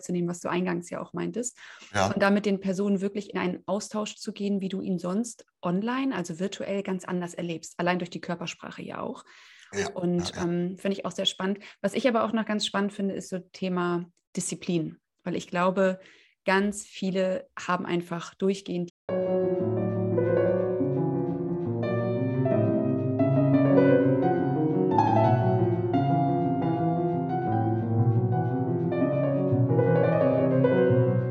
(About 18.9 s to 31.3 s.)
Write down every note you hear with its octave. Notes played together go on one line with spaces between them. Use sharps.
F#3 C#5
F#3
F3
A2
F#3 D5
F#3
F3
B4
F3 C5
C#5
F#3 D5
F#3
C#3
E3
F3
F3
F3
A#2
F#3 D5
F#3
C3
C3
E5
A2 D#5
A2
C3
C3
C#3 E5
C#3 D#5
C#3 D5
C#5
F#3
B4
C3 C5
C3
F3 F#5
C#3
D#3
F#3
A2 A5
G#5
A2 G5
E5
B2 F#5
F#3
F3
F3
C#3 F5
E3
F3
C3
E3 F5
E3
F3
C3
F3 F#5
F#5
A2
G5
F3
A#2
B2
F#3
E3 F#5
C3
F3
F3
D5
C#3 D#5
D5
C#3 C#5
F#3
B2
E3 A#4
B4
E3 C5
C#5
E3 D5
D#5
C3 C#5
C3 C#5
C3 C5
B4
F#3
C5
B2
F#3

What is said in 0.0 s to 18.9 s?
zu nehmen, was du eingangs ja auch meintest. Ja. Und da mit den Personen wirklich in einen Austausch zu gehen, wie du ihn sonst online, also virtuell, ganz anders erlebst. Allein durch die Körpersprache ja auch. Ja, und ja, ähm, finde ich auch sehr spannend. Was ich aber auch noch ganz spannend finde, ist so Thema Disziplin, weil ich glaube, ganz viele haben einfach durchgehend